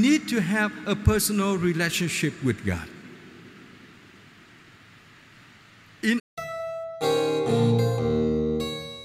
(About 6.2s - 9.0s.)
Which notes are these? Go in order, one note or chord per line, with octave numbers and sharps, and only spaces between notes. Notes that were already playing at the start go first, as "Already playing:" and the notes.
E5
D#3 C#4 G4 C5 C#5
A#2 D3 F3
C5
D#2
C#5